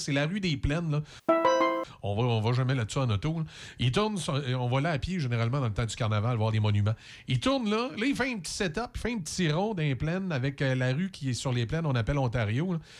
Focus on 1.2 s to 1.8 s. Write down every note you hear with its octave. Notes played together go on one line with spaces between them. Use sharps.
E4 E5
C5 B5
E4 C6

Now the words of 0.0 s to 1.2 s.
C'est la rue des Plaines. Là.